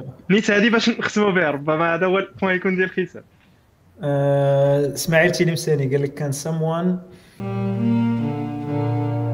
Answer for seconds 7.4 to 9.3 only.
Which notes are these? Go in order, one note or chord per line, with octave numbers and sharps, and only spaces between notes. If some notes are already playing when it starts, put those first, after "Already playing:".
Already playing: A#2 G3
A#3
D3
A#2 D3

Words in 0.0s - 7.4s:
نيت هذه باش نختموا بها ربما هذا هو البوان يكون ديال الختام إسماعيل تيلمساني قال لك كان someone